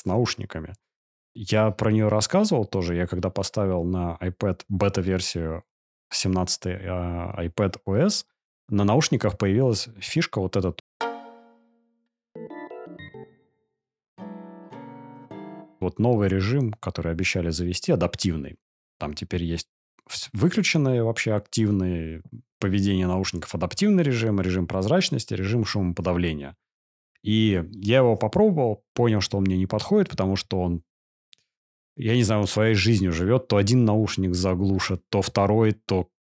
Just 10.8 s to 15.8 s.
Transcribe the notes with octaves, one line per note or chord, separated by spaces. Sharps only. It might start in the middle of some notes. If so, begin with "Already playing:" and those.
A#3 C#4 A#4
E3 A3 A#3 A4 B4
D4 D#4 F4 A5 B5
F#4 A4 B4 E5 F5
F3 D4 D#4
F#2 D3 C6 A#6
C3 A3 G4 A4
F#3 G#3 D4 E4 B4
B2 D3 G3 A#3 B3 C#4
D3 E3 G3 D#4 E4 F5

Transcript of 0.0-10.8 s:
наушниками. Я про нее рассказывал тоже. Я когда поставил на iPad бета-версию 17 э, iPad OS, на наушниках появилась фишка, вот этот